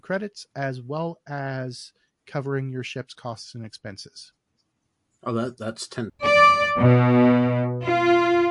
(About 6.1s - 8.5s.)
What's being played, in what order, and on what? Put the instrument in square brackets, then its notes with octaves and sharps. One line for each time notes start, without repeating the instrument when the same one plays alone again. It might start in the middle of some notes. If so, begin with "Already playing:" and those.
[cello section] D5
B2
F4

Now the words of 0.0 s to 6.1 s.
credits, as well as covering your ship's costs and expenses. Oh, that that's ten